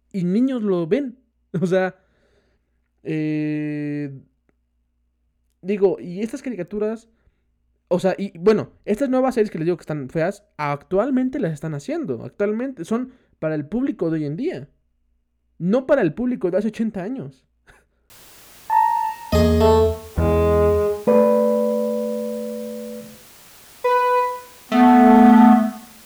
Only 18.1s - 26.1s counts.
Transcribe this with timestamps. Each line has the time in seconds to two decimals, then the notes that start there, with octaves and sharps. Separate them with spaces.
18.70 A5 A#5
19.32 E2 A#3 G#4 D#5
19.61 A3
20.18 E2 G#3
21.07 A3 B4 D5
23.84 B4
24.72 A3 B3